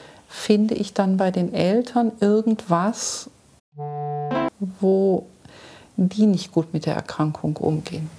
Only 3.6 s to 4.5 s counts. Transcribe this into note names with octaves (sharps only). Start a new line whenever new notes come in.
D3
C4 E4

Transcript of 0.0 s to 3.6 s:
finde ich dann bei den Eltern irgendwas,